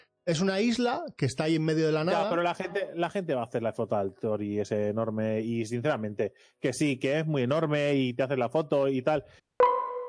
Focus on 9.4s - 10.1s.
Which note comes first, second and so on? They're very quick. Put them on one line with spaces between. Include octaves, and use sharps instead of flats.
B4 B5 C6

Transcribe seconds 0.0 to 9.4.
es una isla que está ahí en medio de la nada. Ya, pero la gente, la gente va a hacer la foto al Tori ese enorme y sinceramente, que sí, que es muy enorme y te haces la foto y tal,